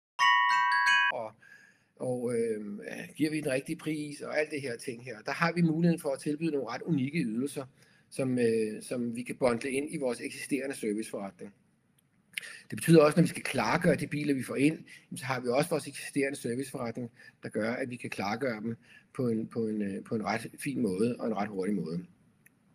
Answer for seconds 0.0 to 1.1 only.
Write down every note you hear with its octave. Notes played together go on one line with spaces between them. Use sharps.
B5 C#6 A#6 B6 C#7 F#7
B5 G6 C#7 E7
G#6
G6 G#6 C#7 D#7 F#7